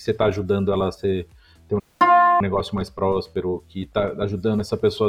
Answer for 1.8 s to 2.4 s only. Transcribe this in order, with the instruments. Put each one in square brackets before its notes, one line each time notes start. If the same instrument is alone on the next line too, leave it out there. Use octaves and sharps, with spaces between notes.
[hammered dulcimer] F4